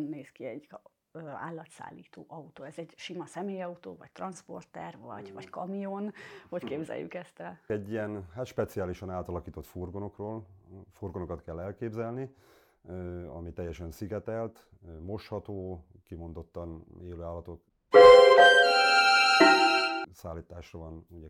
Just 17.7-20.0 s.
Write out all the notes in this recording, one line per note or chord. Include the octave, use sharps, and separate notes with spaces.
G4 G#4 B4 C5 F5 C6
C#5 F5 G6
G5 E6 F6
E4 F#4 E5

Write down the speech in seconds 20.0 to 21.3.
szállításra van ugye